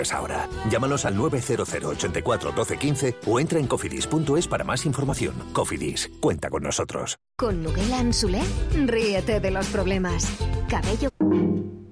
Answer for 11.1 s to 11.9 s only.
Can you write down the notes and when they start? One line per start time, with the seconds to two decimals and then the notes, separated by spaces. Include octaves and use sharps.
11.21 G2 D#4
11.31 F4
11.37 F3 G#3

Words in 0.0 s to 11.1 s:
es ahora. Llámanos al 900 84 12 15 o entra en cofidis.es para más información. Cofidis, cuenta con nosotros. Con Nugela Ansulé, ríete de los problemas. ¿Cabello